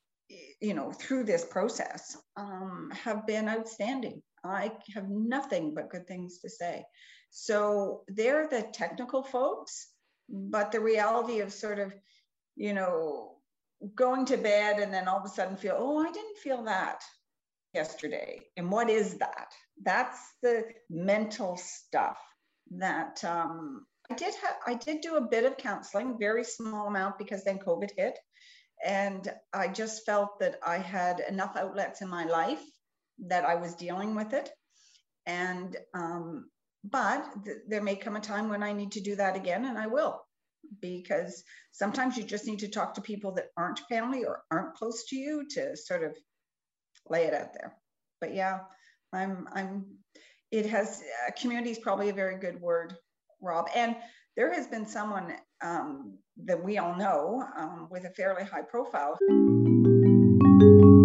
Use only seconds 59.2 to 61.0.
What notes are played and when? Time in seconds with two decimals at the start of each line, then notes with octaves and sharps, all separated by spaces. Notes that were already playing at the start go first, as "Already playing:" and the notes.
Already playing: G4
59.28 G#3 C#4 E4
59.48 A#2
59.66 G3 B3 E4
59.85 A#2 G4
60.03 G3 B3 E4
60.23 G2
60.41 G3 C#4
60.60 G2 G#4
60.80 G3 C#4